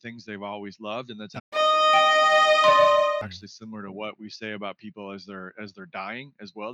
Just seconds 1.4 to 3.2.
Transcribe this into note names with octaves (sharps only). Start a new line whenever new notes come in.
D#5
G5
D5 C6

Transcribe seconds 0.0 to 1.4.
things they've always loved, and that's mm.